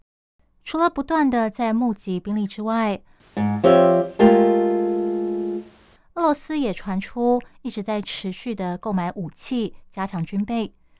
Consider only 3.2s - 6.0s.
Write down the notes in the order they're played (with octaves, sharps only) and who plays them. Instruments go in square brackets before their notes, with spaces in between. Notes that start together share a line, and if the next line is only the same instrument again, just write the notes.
[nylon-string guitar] G#2
F3 C4 G4 C#5 D5 E5
G#3 A3 F4 G4 A#4